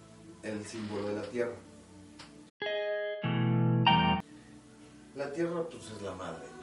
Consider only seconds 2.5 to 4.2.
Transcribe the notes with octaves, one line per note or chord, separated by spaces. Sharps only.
G#4 D#5
B2 E3 A3
E2 G3 A3 G5 A#5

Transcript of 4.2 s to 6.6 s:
La tierra pues es la madre,